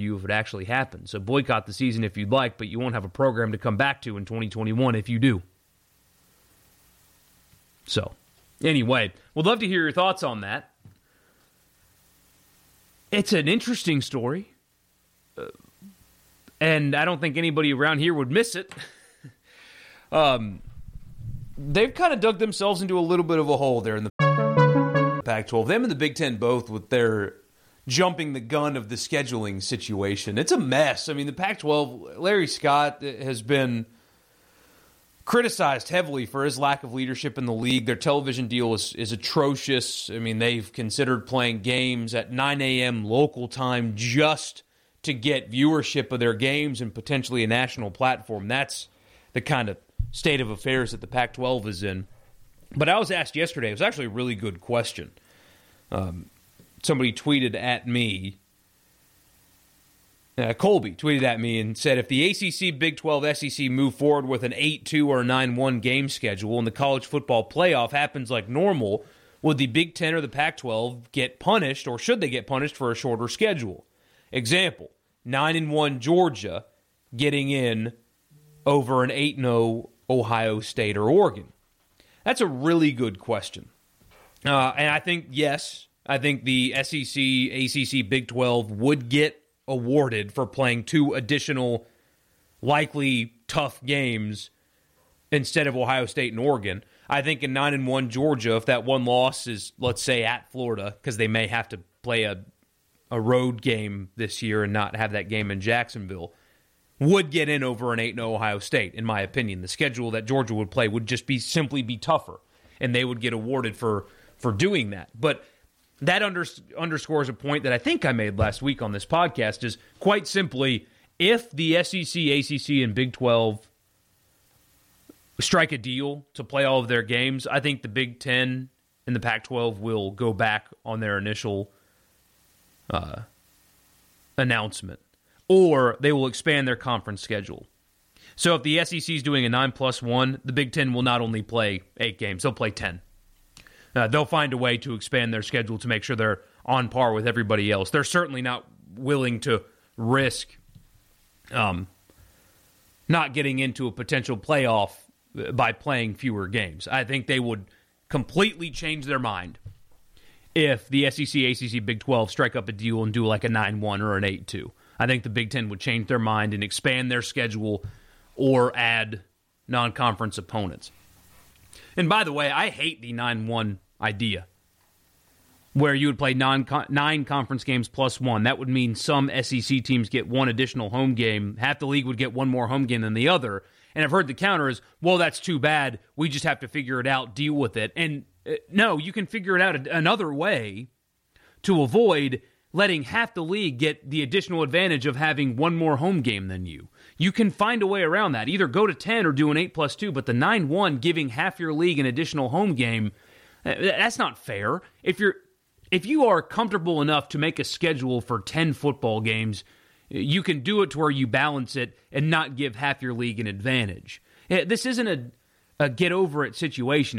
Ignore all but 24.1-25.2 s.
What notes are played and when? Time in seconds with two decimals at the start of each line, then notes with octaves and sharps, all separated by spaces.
24.19 D3 C#5
24.38 A3
24.57 D3 B4
24.75 C#4
24.94 D3 C#5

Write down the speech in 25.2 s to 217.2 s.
Pac 12. Them and the Big Ten both with their jumping the gun of the scheduling situation. It's a mess. I mean, the Pac 12, Larry Scott has been criticized heavily for his lack of leadership in the league. Their television deal is, is atrocious. I mean, they've considered playing games at 9 a.m. local time just to get viewership of their games and potentially a national platform. That's the kind of state of affairs that the Pac 12 is in. But I was asked yesterday, it was actually a really good question. Um, somebody tweeted at me. Uh, Colby tweeted at me and said, if the ACC, Big 12, SEC move forward with an 8 2 or 9 1 game schedule and the college football playoff happens like normal, would the Big 10 or the Pac 12 get punished or should they get punished for a shorter schedule? Example 9 and 1 Georgia getting in over an 8 0 Ohio State or Oregon? That's a really good question. Uh, and I think, yes, I think the SEC, ACC, Big 12 would get awarded for playing two additional likely tough games instead of Ohio State and Oregon. I think in 9 and 1 Georgia if that one loss is let's say at Florida because they may have to play a a road game this year and not have that game in Jacksonville would get in over an 8 0 Ohio State in my opinion. The schedule that Georgia would play would just be simply be tougher and they would get awarded for for doing that. But that under, underscores a point that I think I made last week on this podcast is quite simply if the SEC, ACC, and Big 12 strike a deal to play all of their games, I think the Big 10 and the Pac 12 will go back on their initial uh, announcement, or they will expand their conference schedule. So if the SEC is doing a 9 plus 1, the Big 10 will not only play eight games, they'll play 10 uh, they'll find a way to expand their schedule to make sure they're on par with everybody else. They're certainly not willing to risk um, not getting into a potential playoff by playing fewer games. I think they would completely change their mind if the SEC, ACC, Big 12 strike up a deal and do like a 9 1 or an 8 2. I think the Big 10 would change their mind and expand their schedule or add non conference opponents. And by the way, I hate the 9 1 idea where you would play nine conference games plus one. That would mean some SEC teams get one additional home game. Half the league would get one more home game than the other. And I've heard the counter is, well, that's too bad. We just have to figure it out, deal with it. And uh, no, you can figure it out another way to avoid letting half the league get the additional advantage of having one more home game than you. You can find a way around that. Either go to 10 or do an 8 plus 2, but the 9 1 giving half your league an additional home game, uh, that's not fair. If you're if you are comfortable enough to make a schedule for 10 football games, you can do it to where you balance it and not give half your league an advantage. This isn't a, a get over it situation.